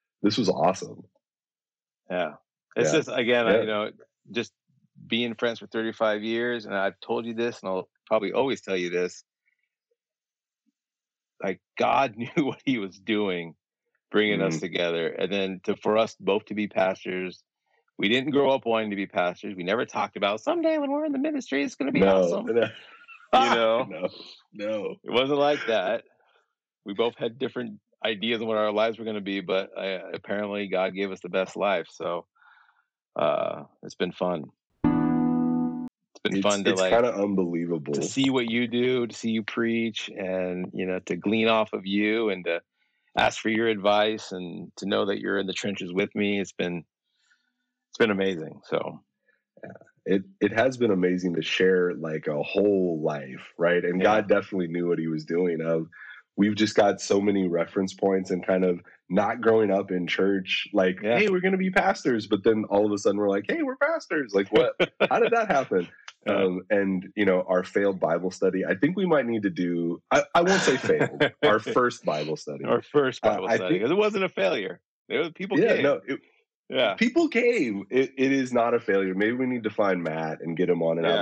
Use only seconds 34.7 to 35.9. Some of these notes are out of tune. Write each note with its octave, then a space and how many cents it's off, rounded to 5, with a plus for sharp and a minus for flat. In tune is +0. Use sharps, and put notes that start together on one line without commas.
E3 +0 B3 +0 D4 +0